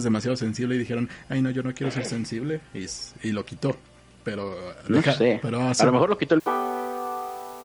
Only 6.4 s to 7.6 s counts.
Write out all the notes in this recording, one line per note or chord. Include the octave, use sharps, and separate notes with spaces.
B3 G4 A4 E5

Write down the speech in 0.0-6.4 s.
demasiado sensible y dijeron, ay no, yo no quiero ser sensible y, lo quitó. Pero, No deja- sé. pero hace, A lo mejor lo quitó el